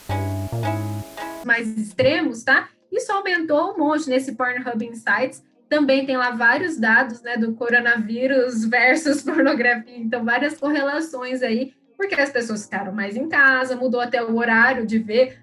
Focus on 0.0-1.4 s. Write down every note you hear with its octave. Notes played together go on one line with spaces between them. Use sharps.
G2 G#3 C#4 E4
A#2
G#2 G#3 C#4 E4
G#3 C#4 E4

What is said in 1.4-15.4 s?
mais extremos, tá? Isso aumentou um monte nesse Pornhub Insights. Também tem lá vários dados, né, do coronavírus versus pornografia, então várias correlações aí porque as pessoas ficaram mais em casa, mudou até o horário de ver.